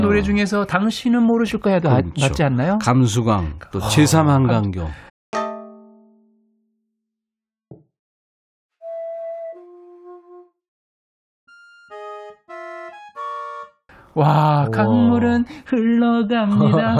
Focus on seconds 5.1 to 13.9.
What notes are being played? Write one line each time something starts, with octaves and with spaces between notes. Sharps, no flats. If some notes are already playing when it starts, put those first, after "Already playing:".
A3 G4 D#5 E5 A5
E5
F4
F6
G#4 D#5
F4 E5
G#5
A#4 D5 C#6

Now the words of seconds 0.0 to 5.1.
노래 중에서 당신은 모르실 거야도 아- 그렇죠. 맞지 않나요? 감수광, 또 제3한강교.